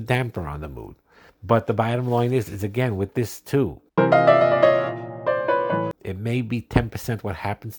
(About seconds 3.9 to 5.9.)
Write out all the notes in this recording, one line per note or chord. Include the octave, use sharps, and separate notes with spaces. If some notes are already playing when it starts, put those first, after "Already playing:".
C3 E3 A#4 C5
D#5 F5
D5 E5
D#5
D5
C#5 D#5
A#2
C5 D5
B4 C#5
A2 E3 B4 C#5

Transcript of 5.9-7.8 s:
it may be 10% what happens